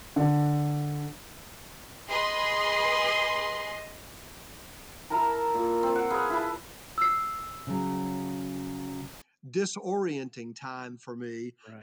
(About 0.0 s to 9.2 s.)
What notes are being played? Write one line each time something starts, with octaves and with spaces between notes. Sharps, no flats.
D3
G#4 B4 D#5 C6
E4 A#4 A5 A#5
A#2
C4
F#5
G#4 B4 F5
E4 A5
E6 C7
C#3 F#3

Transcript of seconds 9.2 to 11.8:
disorienting time for me, right.